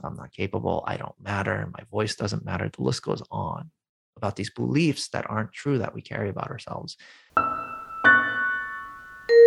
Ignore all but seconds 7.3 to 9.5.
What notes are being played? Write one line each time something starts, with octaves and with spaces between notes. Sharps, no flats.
E6
C#6 F#6 A6
A#4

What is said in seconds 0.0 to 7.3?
I'm not capable. I don't matter. My voice doesn't matter. The list goes on about these beliefs that aren't true that we carry about ourselves.